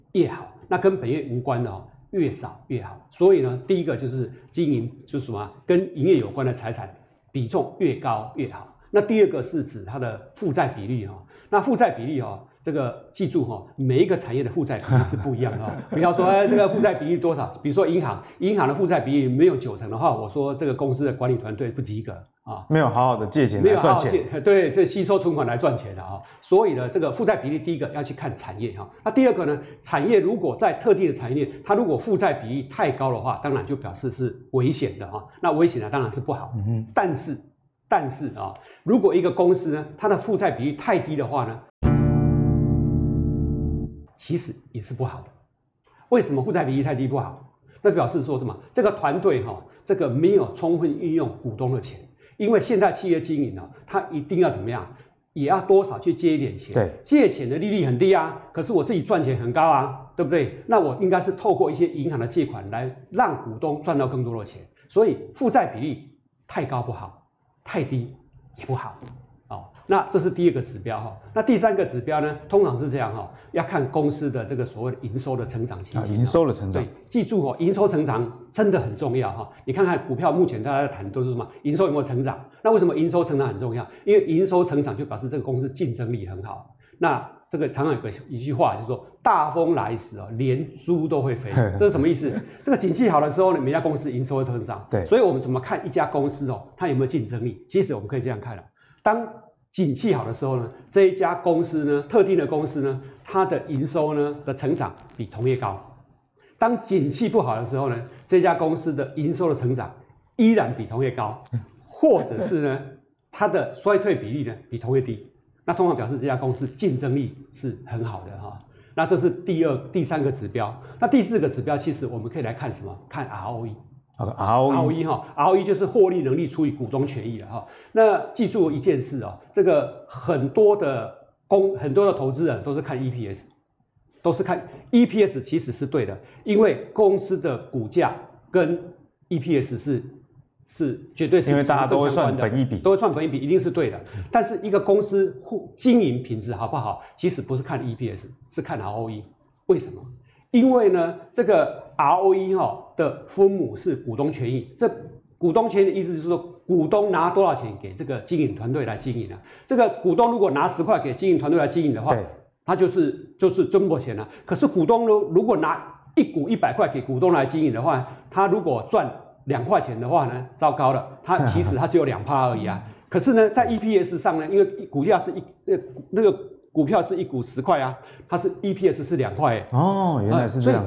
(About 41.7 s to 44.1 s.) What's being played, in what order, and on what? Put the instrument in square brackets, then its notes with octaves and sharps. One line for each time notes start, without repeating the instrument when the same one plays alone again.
[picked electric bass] D#1 D2 A#2 D3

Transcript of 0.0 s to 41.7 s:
越好，那跟本业无关的哦，越少越好。所以呢，第一个就是经营，就是什么，跟营业有关的财产比重越高越好。那第二个是指它的负债比例哈，那负债比例哈。这个记住哈，每一个产业的负债比例是不一样的哈。不要说，哎，这个负债比例多少？比如说银行，银行的负债比例没有九成的话，我说这个公司的管理团队不及格啊，没有好好的借钱来赚钱，没有好好借，对，这吸收存款来赚钱的啊。所以呢，这个负债比例第一个要去看产业哈。那第二个呢，产业如果在特定的产业，它如果负债比例太高的话，当然就表示是危险的哈。那危险的当然是不好。嗯。但是，但是啊，如果一个公司呢，它的负债比例太低的话呢？